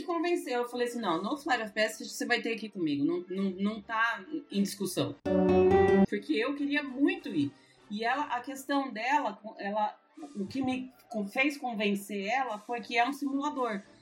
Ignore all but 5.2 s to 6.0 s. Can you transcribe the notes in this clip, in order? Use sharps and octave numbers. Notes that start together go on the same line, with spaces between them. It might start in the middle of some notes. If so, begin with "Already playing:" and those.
F#3 D4
F#4
G3 G4
G4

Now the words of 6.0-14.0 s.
Porque eu queria muito ir. E ela, a questão dela, ela, o que me fez convencer ela foi que é um simulador.